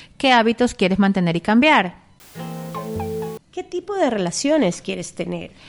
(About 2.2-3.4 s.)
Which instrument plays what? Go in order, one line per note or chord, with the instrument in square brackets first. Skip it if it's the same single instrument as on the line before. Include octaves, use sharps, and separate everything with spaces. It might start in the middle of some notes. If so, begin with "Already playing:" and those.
[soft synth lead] E3 [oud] G#3 A#3 C4
[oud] A3 [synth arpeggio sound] C#5 G5 C6
[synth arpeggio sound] F#2 G5
[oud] F#4 [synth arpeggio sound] G#5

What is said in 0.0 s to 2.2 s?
¿Qué hábitos quieres mantener y cambiar?